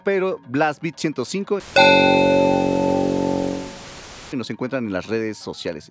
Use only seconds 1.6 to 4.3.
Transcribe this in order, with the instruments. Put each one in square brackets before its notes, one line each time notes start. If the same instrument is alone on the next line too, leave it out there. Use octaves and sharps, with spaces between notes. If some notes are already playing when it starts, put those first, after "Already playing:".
[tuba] F#1 [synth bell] C#5 G5 A5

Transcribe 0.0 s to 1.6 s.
pero BlastBeat105